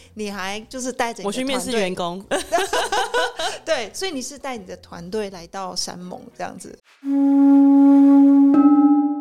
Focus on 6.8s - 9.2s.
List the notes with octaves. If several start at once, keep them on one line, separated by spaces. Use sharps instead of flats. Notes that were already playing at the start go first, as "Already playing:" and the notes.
C#4
D4